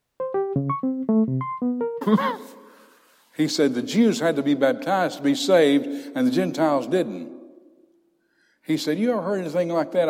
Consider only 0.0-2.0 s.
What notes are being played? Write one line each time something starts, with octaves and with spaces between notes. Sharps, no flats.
C5
G4
C#3
C#6
C4
A3
C3
C6
B3
A#4